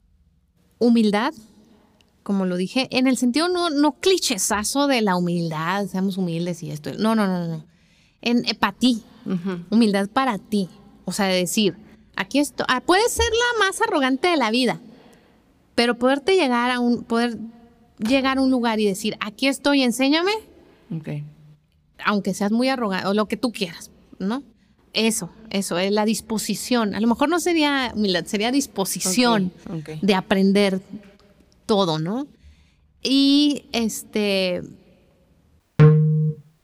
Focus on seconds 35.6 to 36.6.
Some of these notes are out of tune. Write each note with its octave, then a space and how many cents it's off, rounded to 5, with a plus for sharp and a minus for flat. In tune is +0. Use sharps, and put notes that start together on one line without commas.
D#3 -10